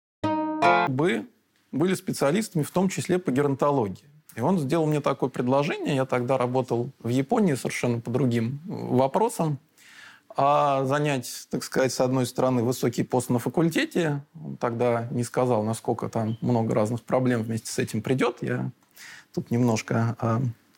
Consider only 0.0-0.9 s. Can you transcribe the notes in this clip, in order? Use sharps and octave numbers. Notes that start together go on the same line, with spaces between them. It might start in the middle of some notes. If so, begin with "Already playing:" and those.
D#4
F3 A3 F4 F5 G#5 B5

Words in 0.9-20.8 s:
бы были специалистами, в том числе по геронтологии. И он сделал мне такое предложение. Я тогда работал в Японии совершенно по другим вопросам. А занять, так сказать, с одной стороны, высокий пост на факультете, он тогда не сказал, насколько там много разных проблем вместе с этим придет. Я тут немножко э,